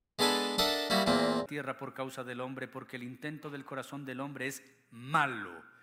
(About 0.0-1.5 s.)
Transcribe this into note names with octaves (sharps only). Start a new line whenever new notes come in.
G#3 B3 D4 A4 G#5 B5
D4 A4 A#4 D#5 E5 F#5
G3 A#3 E4 F#4
E2 A#2 A#3 C4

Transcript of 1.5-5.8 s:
tierra por causa del hombre, porque el intento del corazón del hombre es malo